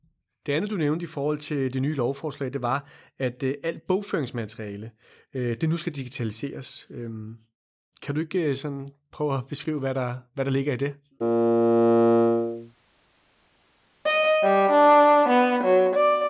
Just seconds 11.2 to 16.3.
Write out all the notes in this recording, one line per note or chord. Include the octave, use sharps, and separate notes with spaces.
A#2
D#5
G3
D4
B3
F#3
D5